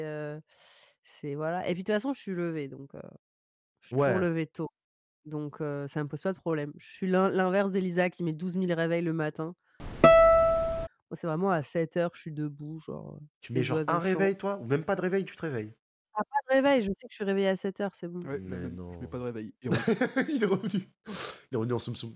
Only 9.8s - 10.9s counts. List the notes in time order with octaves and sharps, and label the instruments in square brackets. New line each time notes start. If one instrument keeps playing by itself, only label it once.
[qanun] E5